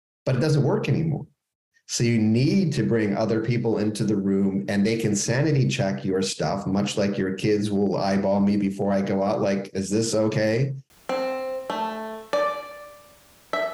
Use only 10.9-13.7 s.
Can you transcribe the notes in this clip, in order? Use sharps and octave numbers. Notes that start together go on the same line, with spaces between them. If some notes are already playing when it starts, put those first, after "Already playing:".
C4
A3
D5
E5